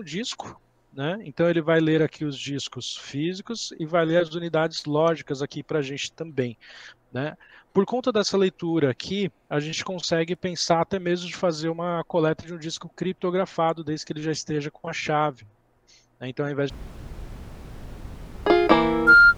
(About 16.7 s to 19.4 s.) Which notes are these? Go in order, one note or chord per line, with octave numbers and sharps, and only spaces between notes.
F4 G#4
E3 A#3 E4
F6